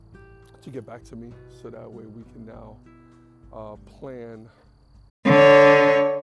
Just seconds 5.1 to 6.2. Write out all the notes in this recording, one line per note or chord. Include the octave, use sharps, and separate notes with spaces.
D3 C#5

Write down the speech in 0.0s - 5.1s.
to get back to me, so that way we can now uh, plan